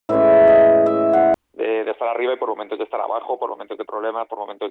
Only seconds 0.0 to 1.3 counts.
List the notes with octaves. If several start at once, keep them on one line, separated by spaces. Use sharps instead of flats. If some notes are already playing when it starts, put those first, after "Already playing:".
A2 E3 G#3 C#4 E5
D#5
E5
F#5